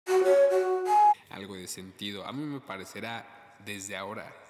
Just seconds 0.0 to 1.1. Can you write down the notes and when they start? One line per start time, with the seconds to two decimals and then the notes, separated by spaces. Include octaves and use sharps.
0.08 F#4
0.24 C#5
0.50 F#4
0.87 G#5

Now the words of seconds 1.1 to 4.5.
algo de sentido. A mí me parecerá desde ahora